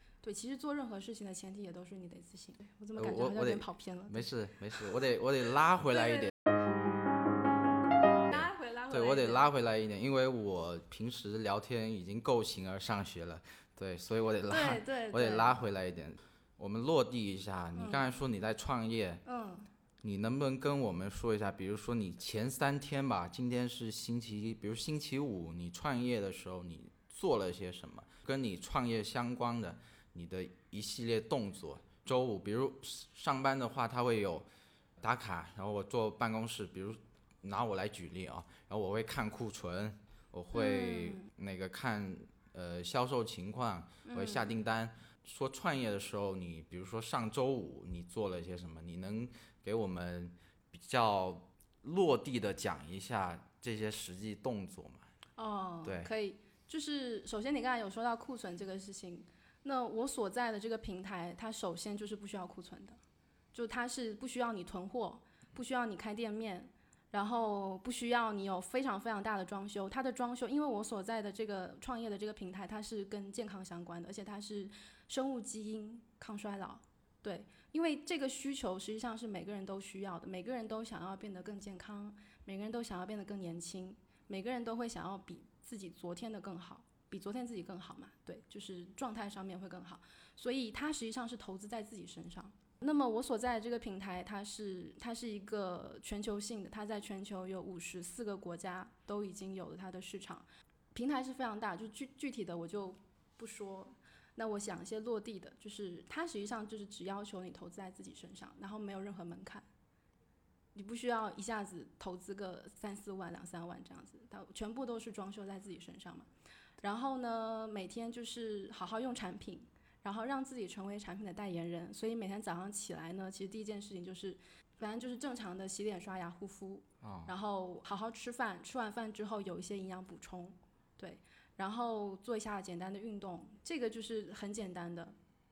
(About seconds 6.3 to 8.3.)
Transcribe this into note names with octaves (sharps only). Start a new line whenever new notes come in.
G#2 D#5
G3
G3
C#4
G#2
C#4
C#4
C#4
F5
G3 D#5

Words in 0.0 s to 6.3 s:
对，其实做任何事情的前提也都是你得自信。我怎么感觉好像有点跑偏了？没事没事，我得我得拉 回来一点。